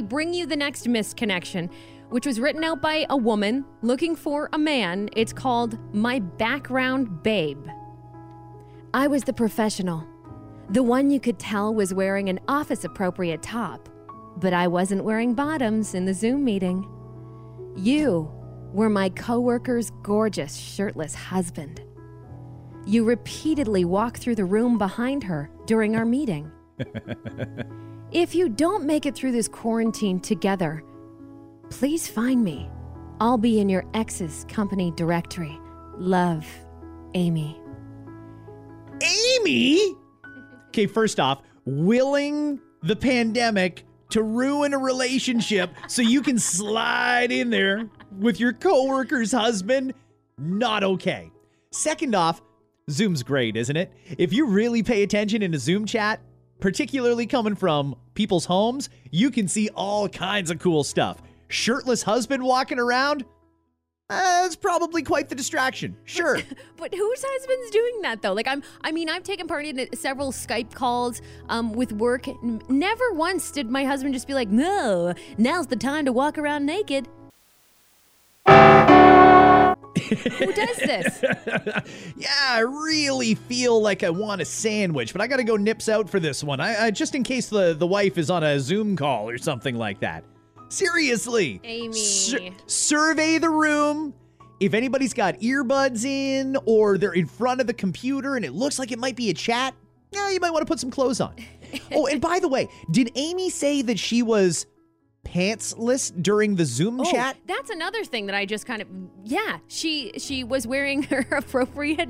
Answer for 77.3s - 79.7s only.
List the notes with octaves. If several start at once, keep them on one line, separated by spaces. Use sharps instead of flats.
A1 D2 G4
D1 D4 F#4